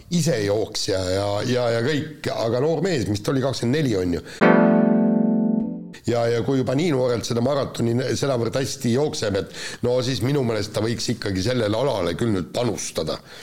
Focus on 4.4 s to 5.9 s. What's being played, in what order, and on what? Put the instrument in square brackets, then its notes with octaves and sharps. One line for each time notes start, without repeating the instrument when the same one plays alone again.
[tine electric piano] F3 G3 A3 B3 D4